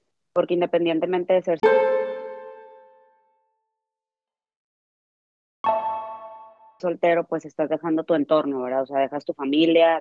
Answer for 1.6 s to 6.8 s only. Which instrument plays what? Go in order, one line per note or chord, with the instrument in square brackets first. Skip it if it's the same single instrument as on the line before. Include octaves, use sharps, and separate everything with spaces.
[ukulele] A4 C5
[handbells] E5 A5 C#6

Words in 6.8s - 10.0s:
soltero, pues estás dejando tu entorno, ¿verdad? O sea, dejas tu familia,